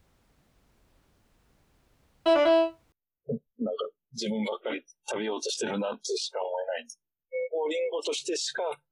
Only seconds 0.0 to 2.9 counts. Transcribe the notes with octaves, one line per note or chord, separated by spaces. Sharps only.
E4
D4
E4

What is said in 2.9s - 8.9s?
なんか自分ばっかり食べようとしてるなとしか思えない。リンゴとしてしか